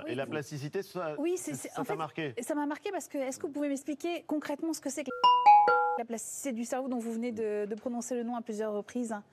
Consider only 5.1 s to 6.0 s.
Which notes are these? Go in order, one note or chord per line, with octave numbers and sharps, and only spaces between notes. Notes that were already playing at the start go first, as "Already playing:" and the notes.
Already playing: B4
B5
G#5
B4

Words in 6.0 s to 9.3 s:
la plasticité du cerveau dont vous venez de, de prononcer le nom à plusieurs reprises?